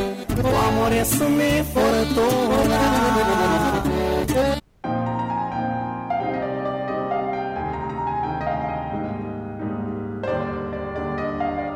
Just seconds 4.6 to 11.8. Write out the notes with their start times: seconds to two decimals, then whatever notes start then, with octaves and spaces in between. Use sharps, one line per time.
4.84 A#2 F3 C4 D#4 G5
5.06 A#5
5.19 A#5
5.30 G#5
5.52 A#2 F3 C4 D#4 G5
6.10 F5
6.20 C3 G3 C4 D#4 G5
6.34 D#5
6.42 D5
6.65 D5
6.88 C3 G3 C4 D#4 D#5
7.11 F5
7.33 G5
7.56 D2 C3 D#3 G#5
7.73 A#5
7.90 A#5
8.07 G#5
8.23 D2 C3 D#3 G5
8.41 D#5
8.47 F5
8.69 D#5
8.91 G#2 G3 A#3 D#4
9.59 G#2 G3 A#3 D#4
10.23 C5
10.27 D#2 D3 G3 D4 D5
10.73 D5
10.95 D#2 D3 G3 D4 D5
11.18 D#5
11.40 F5
11.58 D5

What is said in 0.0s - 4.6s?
tu amor es mi fortuna.